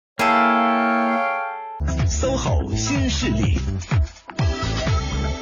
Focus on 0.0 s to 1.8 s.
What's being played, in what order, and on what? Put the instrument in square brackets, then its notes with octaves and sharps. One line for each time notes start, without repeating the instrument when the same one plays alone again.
[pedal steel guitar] A#3 E4 [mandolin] G#4 A4 [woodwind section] C#5 F5 G5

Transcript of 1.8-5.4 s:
SOHO 新势力。